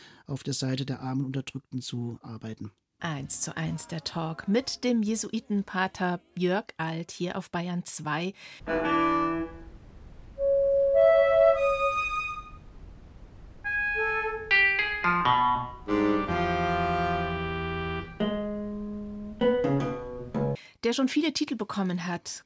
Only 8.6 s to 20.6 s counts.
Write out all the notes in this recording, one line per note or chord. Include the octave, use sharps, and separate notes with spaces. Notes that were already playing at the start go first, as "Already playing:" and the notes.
C#2 G#2 E3
E3 D4
C#5
E5
D#6
G#5
A4
G4
G#4
F3
B2
G#2 G3 D4
E2 F3 G4
G#3
B3
C#3
B2
C#2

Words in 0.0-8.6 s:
auf der Seite der armen Unterdrückten zu arbeiten. 1 zu 1 der Talk mit dem Jesuitenpater Jörg Alt hier auf Bayern 2,